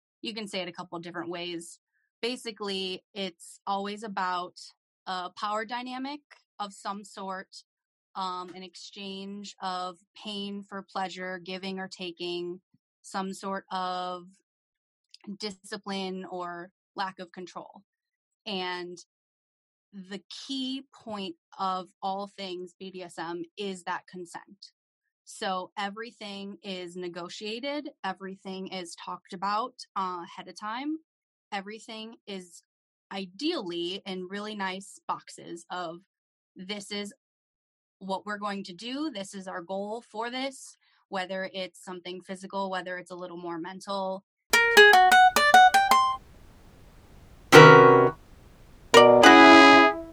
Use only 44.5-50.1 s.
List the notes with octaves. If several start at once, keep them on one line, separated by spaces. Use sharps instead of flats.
A#4
G#4
F#4
F#5
D5
F#5
G5
C6
C3 D#3 C#4 F#4 A#4 B4
B2 A#4 D5
C#4 E4 F#4 G#4 F#5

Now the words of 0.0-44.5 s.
You can say it a couple different ways. Basically, it's always about a power dynamic of some sort, um, an exchange of pain for pleasure, giving or taking, some sort of discipline or lack of control. And the key point of all things BDSM is that consent. So everything is negotiated, everything is talked about uh, ahead of time. Everything is ideally in really nice boxes of this is what we're going to do, this is our goal for this, whether it's something physical, whether it's a little more mental,